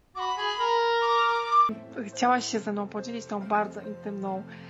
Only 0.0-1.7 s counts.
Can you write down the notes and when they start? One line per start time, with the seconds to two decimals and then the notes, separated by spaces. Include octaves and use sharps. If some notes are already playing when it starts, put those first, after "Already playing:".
0.15 F#4 B5 D6
0.37 G#4
0.59 A#4
1.02 D6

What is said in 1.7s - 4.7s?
chciałaś się ze mną podzielić tą bardzo intymną